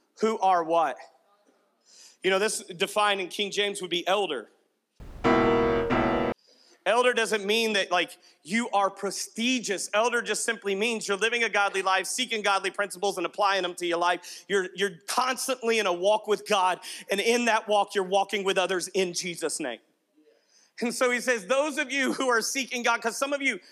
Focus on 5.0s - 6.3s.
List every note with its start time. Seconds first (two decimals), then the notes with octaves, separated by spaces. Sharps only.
5.24 C#2 B2 A#3 E4 A#4
5.47 A#4
5.68 C#5
5.90 C#2 B2 A#3 E4
6.02 C#5
6.12 B4